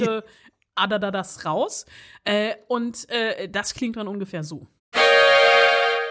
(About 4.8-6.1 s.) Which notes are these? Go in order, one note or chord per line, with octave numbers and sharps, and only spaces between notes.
A#4 C#5 D#5 F5 G5